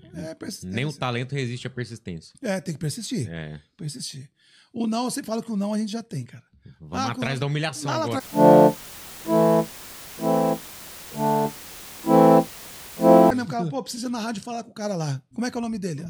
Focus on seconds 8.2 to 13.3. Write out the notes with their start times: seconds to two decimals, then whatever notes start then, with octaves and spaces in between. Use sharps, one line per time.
8.34 D3 F3 A3 D4
9.27 E3 A3 E4
10.20 E3 A3 C4 E4
11.13 D3 A3 D4
12.06 E3 A3 C4 E4
12.99 F3 A3 C4 E4